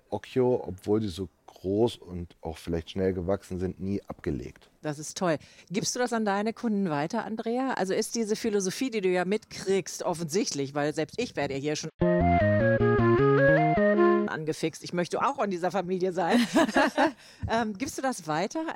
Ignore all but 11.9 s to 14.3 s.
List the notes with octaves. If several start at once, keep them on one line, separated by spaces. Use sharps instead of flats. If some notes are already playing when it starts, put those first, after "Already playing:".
F3 D#5
F2 F5
G#2 D#5
A#2 C#5
A#2 G#4
A#2 F4
C#3 G#4
C#5
D#3
F5
G#3 D#5
F4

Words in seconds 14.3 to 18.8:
angefixt. Ich möchte auch in dieser Familie sein. ähm, gibst du das weiter?